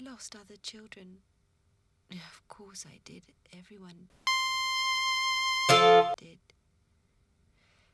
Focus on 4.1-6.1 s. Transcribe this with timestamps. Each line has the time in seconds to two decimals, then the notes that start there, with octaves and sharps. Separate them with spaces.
4.27 C6
5.69 F3 F4 A4